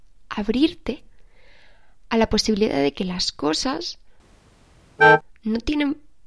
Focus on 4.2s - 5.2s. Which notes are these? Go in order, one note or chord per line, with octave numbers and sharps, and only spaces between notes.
D#3 A4 G5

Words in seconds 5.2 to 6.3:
no tienen,